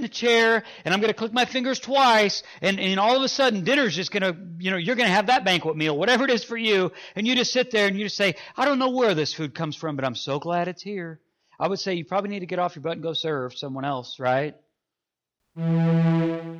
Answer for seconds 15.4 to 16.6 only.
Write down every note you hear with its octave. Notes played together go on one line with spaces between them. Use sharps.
E3